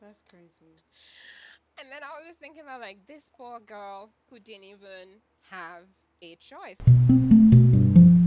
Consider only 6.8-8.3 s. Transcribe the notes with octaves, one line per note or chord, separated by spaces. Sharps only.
B2
C4
A3
B2
G2
F3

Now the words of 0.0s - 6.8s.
That's crazy. And then I was just thinking about like this poor girl who didn't even have a choice.